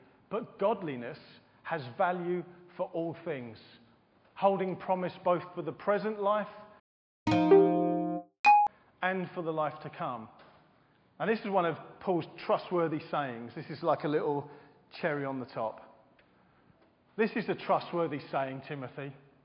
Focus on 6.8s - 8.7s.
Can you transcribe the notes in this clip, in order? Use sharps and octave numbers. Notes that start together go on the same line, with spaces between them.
F3 D#4
G4
G#5 D#7